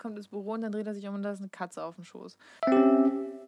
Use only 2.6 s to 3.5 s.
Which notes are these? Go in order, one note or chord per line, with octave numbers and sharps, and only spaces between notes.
C4 C#4 G4 E5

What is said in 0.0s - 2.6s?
kommt ins Büro und dann dreht er sich um und da ist eine Katze auf dem Schoß.